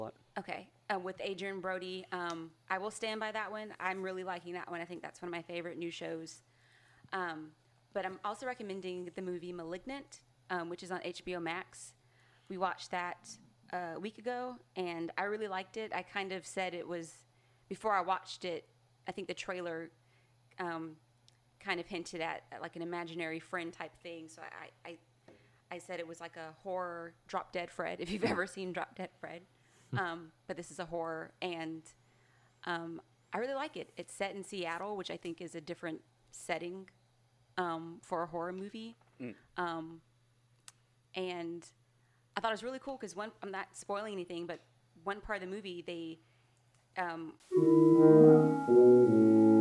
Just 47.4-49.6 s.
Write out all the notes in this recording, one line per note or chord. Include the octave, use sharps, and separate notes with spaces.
F#4
D#3 E4
D#3
A3
B3
C#4
B2
A2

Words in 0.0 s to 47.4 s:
Lot. Okay, uh, with Adrien Brody. Um, I will stand by that one. I'm really liking that one. I think that's one of my favorite new shows. Um, but I'm also recommending the movie *Malignant*, um, which is on HBO Max. We watched that uh, a week ago, and I really liked it. I kind of said it was before I watched it. I think the trailer um, kind of hinted at, at like an imaginary friend type thing. So I, I, I said it was like a horror Drop Dead Fred, if you've ever seen Drop Dead Fred. Um, but this is a horror, and um, I really like it. It's set in Seattle, which I think is a different setting um, for a horror movie. Um, and I thought it was really cool because one, I'm not spoiling anything, but one part of the movie they um,